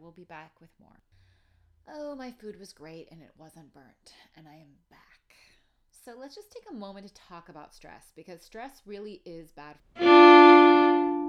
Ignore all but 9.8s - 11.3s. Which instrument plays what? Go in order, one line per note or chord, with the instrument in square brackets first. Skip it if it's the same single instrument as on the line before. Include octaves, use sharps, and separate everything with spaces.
[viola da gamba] D4 F4